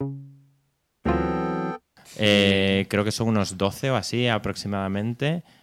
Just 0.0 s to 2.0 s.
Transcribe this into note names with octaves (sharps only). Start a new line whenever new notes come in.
C#3
D2 E3 F#3 B3 C4 F4 A4 G5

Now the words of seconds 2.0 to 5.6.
Eh, creo que son unos 12 o así aproximadamente.